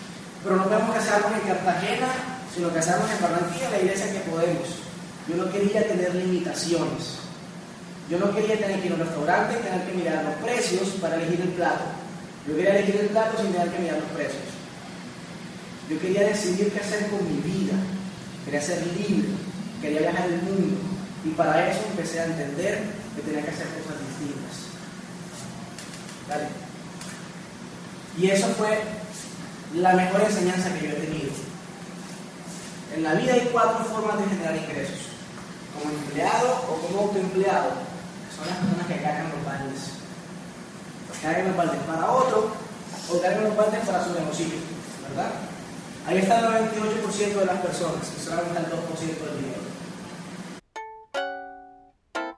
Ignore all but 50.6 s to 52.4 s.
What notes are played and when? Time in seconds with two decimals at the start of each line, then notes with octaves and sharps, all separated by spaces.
50.76 A4
51.14 C#4 G4 F#5
52.15 A#3 C4 E4 A4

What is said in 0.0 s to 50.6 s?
pero no podemos casarnos en Cartagena, sino casarnos en Barranquilla, la iglesia que podemos. Yo no quería tener limitaciones. Yo no quería tener que ir a un restaurante y tener que mirar los precios para elegir el plato. Yo quería elegir el plato sin tener que mirar los precios. Yo quería decidir qué hacer con mi vida. Quería ser libre. Quería viajar el mundo. Y para eso empecé a entender que tenía que hacer cosas distintas. ¿Vale? Y eso fue la mejor enseñanza que yo he tenido. En la vida hay cuatro formas de generar ingresos. Como empleado o como autoempleado. Son las personas que cargan los baldes. Cargan los baldes para otro o cargan los baldes para su negocio. ¿Verdad? Ahí está el 98% de las personas y solamente el 2% del dinero.